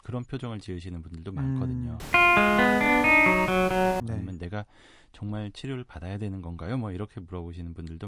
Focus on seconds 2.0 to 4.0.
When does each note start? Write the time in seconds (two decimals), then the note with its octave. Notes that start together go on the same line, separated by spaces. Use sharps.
2.14 F4
2.37 G#3
2.59 B3
2.81 D4
3.04 D#4
3.26 F#3
3.48 F#3
3.71 F#3